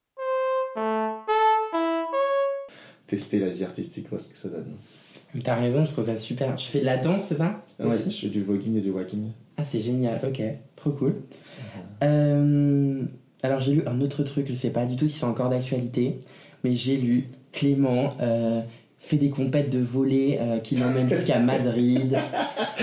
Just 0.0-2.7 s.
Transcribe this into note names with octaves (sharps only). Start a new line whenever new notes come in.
C5
A3
A4
E4
C#5